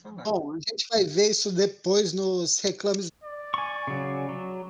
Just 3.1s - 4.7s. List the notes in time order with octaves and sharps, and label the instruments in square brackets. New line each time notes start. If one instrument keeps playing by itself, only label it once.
[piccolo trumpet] D5
[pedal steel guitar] G#5 C#6
C#3 F#3
F#3